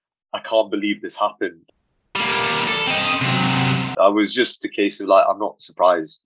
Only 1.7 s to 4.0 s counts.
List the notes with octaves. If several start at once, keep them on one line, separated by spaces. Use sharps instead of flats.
G3 A#3
A4
C4 D#5
C3 F#3